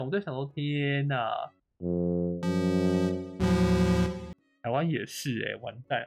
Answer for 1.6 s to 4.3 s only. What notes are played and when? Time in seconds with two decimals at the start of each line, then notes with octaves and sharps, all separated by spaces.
1.82 F2
2.43 F#2 F3
3.40 D#2 A2 F3 F#3